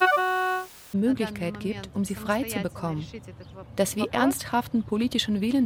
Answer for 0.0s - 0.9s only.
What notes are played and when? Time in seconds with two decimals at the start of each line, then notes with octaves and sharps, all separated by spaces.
0.01 F#4
0.06 F#5
0.12 D5
0.17 F#4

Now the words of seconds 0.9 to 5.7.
Möglichkeit gibt, um sie frei zu bekommen. Dass wir ernsthaften politischen Willen